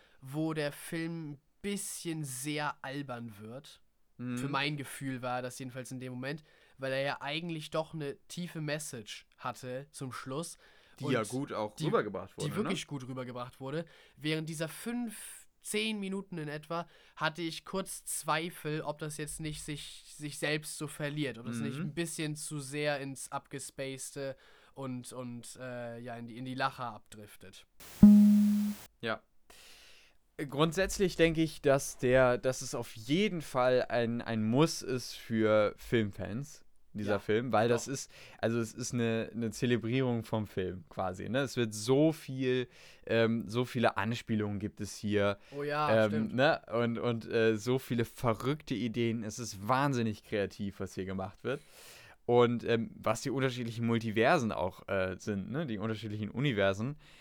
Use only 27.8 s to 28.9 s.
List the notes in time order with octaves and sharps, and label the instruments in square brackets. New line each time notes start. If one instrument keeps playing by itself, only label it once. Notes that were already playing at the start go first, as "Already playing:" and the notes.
[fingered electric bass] G#3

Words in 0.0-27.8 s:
wo der Film ein bisschen sehr albern wird. Mhm. Für mein Gefühl war das jedenfalls in dem Moment, weil er ja eigentlich doch eine tiefe Message hatte zum Schluss. die ja gut auch die- rübergebracht wurde. die wirklich gut rübergebracht wurde. Während dieser fünf, zehn Minuten in etwa hatte ich kurz Zweifel, ob das jetzt nicht sich, sich selbst so verliert, ob das Mhm. nicht ein bisschen zu sehr ins Abgespacede und, und äh, ja, in die, in die Lacher abdriftet.